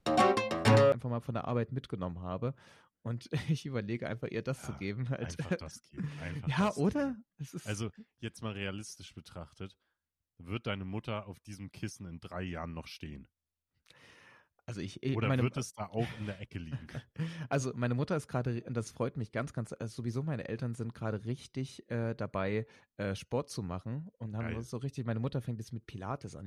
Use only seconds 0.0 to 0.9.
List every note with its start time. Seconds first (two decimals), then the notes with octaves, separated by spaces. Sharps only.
0.06 D#2
0.17 G3 C4 F#4
0.37 C5
0.51 E2
0.65 A2 C#3 B3
0.77 C#3